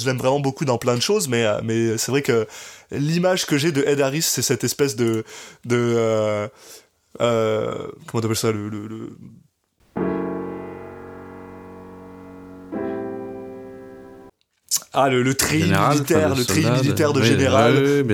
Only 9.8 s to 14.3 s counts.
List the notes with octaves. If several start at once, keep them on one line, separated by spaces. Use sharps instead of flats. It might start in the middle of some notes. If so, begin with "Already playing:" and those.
F#1 F#2 F#3 A3 E4
A2 G3 C4 E4